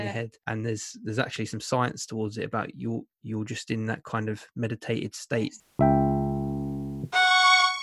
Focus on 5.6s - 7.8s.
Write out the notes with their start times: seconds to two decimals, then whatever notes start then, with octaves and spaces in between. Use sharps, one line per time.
5.79 C#2 E5 G5
7.13 F#5 C#6